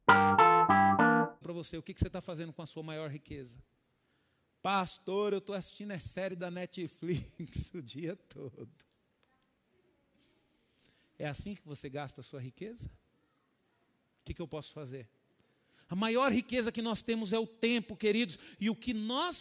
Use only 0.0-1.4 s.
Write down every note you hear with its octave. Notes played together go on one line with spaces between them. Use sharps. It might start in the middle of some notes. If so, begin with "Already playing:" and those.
G2 G4 A#4
E3 F4 A4
G2 E4 G4
E3 A#3 D4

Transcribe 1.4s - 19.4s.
para você, o que, você está fazendo com a sua maior riqueza? Pastor, eu estou assistindo a série da Netflix o dia todo. É assim que você gasta a sua riqueza? O que, que eu posso fazer? A maior riqueza que nós temos é o tempo, queridos, e o que nós